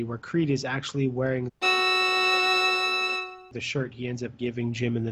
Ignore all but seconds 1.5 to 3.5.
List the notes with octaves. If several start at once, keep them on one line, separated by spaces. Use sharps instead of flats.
F#4 E6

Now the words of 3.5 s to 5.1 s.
the shirt he ends up giving Jim in the